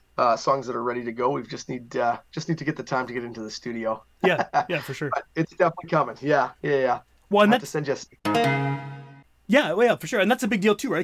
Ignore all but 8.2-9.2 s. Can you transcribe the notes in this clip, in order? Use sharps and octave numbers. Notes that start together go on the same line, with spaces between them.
G#2
A#3
C#3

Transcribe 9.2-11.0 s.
yeah, well, yeah, for sure, and that's a big deal too, right?